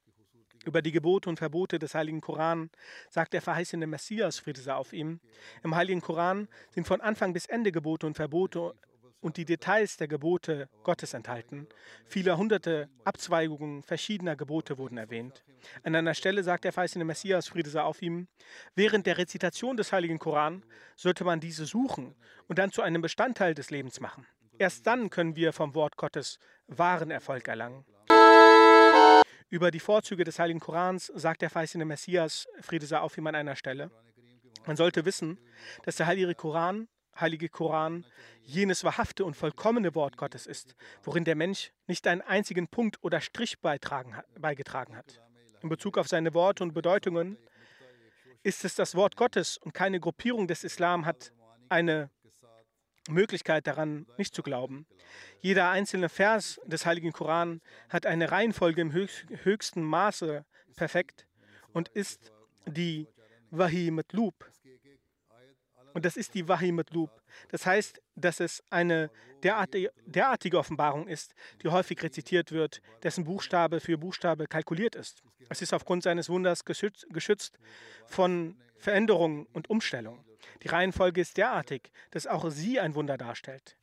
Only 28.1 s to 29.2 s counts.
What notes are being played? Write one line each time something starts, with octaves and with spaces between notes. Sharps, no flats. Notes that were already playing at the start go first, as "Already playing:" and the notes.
Already playing: E4 A4 E5
D#4 A4 C5 F#5